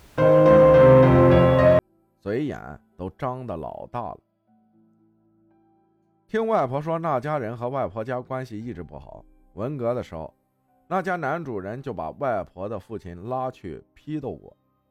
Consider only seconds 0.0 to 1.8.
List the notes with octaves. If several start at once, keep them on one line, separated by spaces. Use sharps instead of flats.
D#3 C5
C#2 C5
C3 C5
F2 C5
F2 C#5
D#5